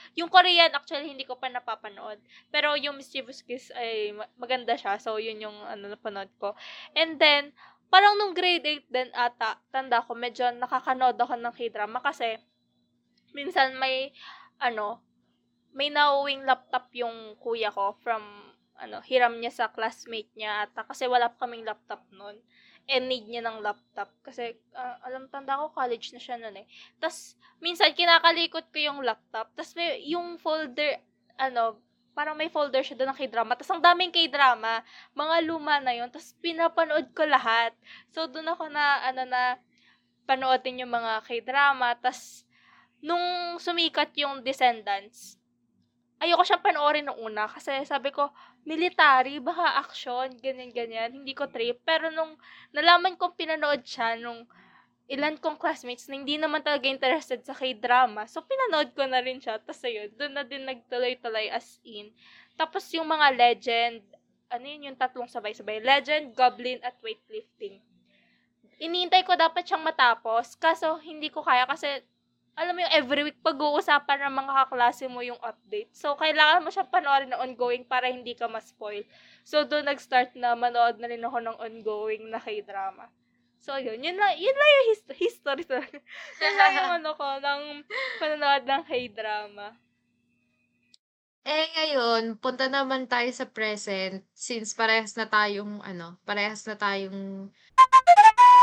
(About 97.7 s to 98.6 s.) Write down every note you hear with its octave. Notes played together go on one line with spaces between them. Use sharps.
C6
C6
F5
G#5
A5
B5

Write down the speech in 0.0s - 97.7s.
Yung Korean, actually, hindi ko pa napapanood. Pero yung Mischievous Kiss ay maganda siya. So, yun yung ano, napanood ko. And then, parang nung grade 8 din ata, tanda ko, medyo nakakanood ako ng k-drama kasi minsan may, ano, may nauwing laptop yung kuya ko from, ano, hiram niya sa classmate niya ata kasi wala pa kaming laptop noon and need niya ng laptop. Kasi, uh, alam, tanda ko, college na siya noon eh. Tapos, minsan, kinakalikot ko yung laptop. Tapos, may, yung folder, ano, parang may folder siya doon ng k-drama. Tapos, ang daming k-drama. Mga luma na yun. Tapos, pinapanood ko lahat. So, doon ako na, ano na, panoodin yung mga k-drama. Tapos, nung sumikat yung Descendants, ayoko siyang panoorin nung una kasi sabi ko, military, baka action, ganyan-ganyan, hindi ko trip. Pero nung nalaman kong pinanood siya nung ilan kong classmates na hindi naman talaga interested sa k-drama, so pinanood ko na rin siya. Tapos ayun, doon na din nagtuloy-tuloy as in. Tapos yung mga legend, ano yun yung tatlong sabay-sabay? Legend, Goblin, at Weightlifting. Iniintay ko dapat siyang matapos, kaso hindi ko kaya kasi alam mo yung every week pag-uusapan ng mga kaklase mo yung update. So, kailangan mo siya panoorin na ongoing para hindi ka ma-spoil. So, doon nag-start na manood na rin ako ng ongoing na k-drama. So, yun. Yun lang, yun lang yung hist- history yun lang yung ano ko, ng panonood ng k-drama. Eh, ngayon, punta naman tayo sa present since parehas na tayong, ano, parehas na tayong